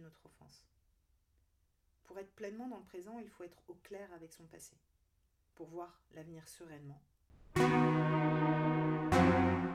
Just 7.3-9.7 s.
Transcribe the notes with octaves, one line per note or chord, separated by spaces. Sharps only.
D#3 B3 D#4 F#4
F#2 F3 C4 F#4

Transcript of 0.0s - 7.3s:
notre enfance. Pour être pleinement dans le présent, il faut être au clair avec son passé. Pour voir l'avenir sereinement,